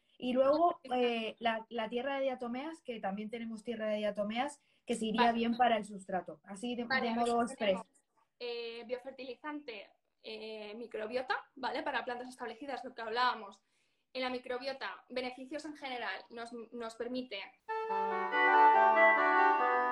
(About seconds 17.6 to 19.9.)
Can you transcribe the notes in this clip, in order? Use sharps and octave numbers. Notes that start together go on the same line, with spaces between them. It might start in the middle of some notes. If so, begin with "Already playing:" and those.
A4 A5
G3 A4 A5
F#4 F#5
D4 F#4 B4 B5
G5
A4 A5
A3 G4 G5
E4 E5
D4 F#4 D5
G4
B3